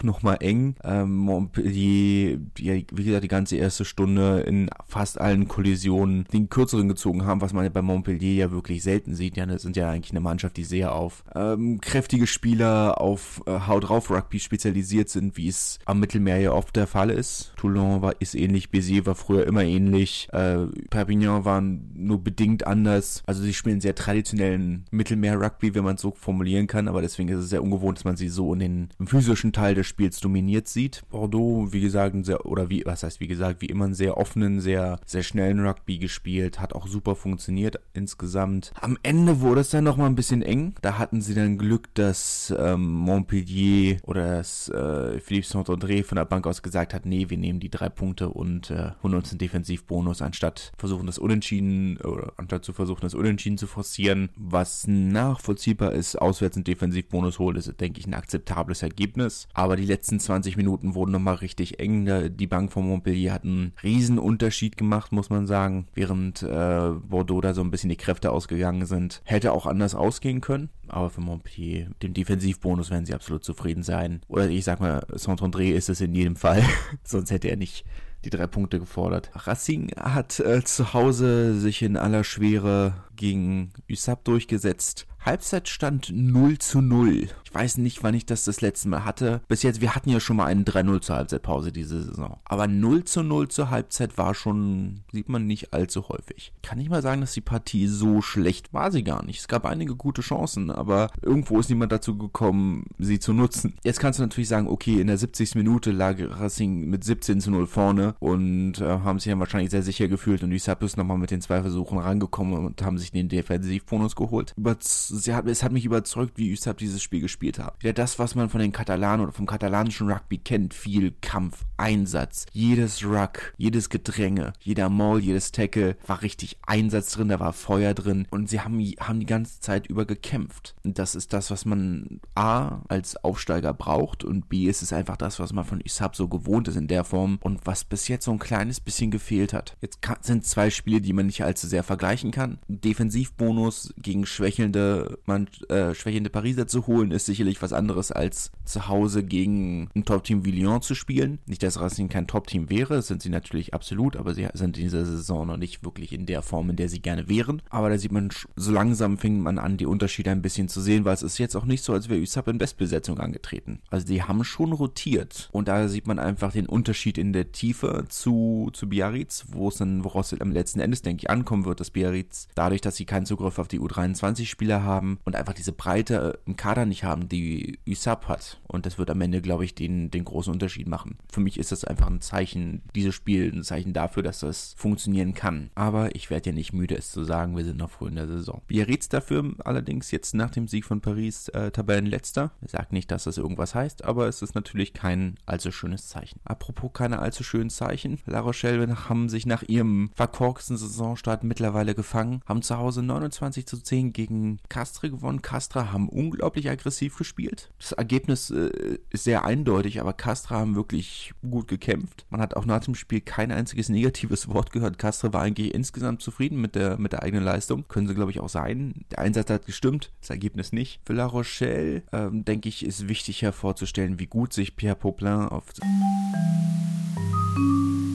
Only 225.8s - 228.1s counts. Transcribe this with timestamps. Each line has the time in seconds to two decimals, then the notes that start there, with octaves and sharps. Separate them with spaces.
225.82 G3
226.01 G5
226.34 E3
227.17 G2
227.33 D#6
227.56 C#4
227.69 D6